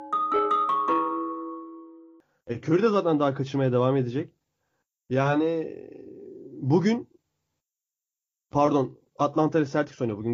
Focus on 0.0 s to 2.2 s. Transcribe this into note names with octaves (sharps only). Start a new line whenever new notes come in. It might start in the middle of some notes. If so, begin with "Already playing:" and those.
Already playing: D#4 C#5
D#6
D#4 G#4 C#5 E6
D#6
C#6
E4 B4 C#6